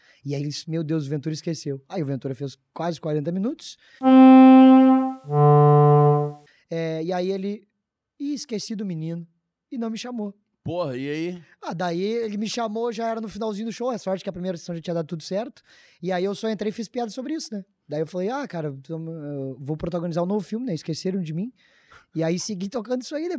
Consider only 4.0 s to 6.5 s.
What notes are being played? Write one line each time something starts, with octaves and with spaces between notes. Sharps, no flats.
C4
D3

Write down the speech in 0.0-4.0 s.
E aí, meu Deus, o Ventura esqueceu. Aí o Ventura fez quase 40 minutos.